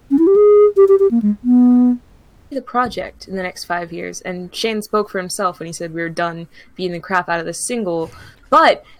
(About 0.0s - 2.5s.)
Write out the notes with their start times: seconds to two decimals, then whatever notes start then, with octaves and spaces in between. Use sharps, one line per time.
0.11 C#4
0.19 E4
0.27 G4
0.36 G#4
0.77 G4
0.88 G4
0.99 G4
1.11 A#3
1.22 G#3
1.44 B3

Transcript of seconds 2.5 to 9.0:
the project in the next five years? And Shane spoke for himself when he said we were done beating the crap out of this single. But